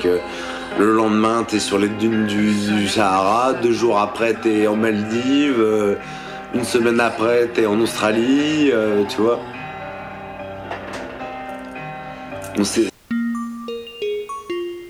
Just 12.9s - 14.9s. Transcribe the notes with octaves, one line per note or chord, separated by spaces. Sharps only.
A#3
D6
A#4
F7
G#4
C#6
F4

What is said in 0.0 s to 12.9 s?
euh, le lendemain, t'es sur les dunes du, Sahara. Deux jours après, t'es en Maldives. euh, une semaine après, t'es en Australie, tu vois. C'est